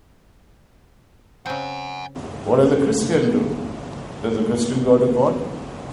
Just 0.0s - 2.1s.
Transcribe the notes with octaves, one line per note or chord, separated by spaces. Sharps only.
C#3 C4 F#5 G#5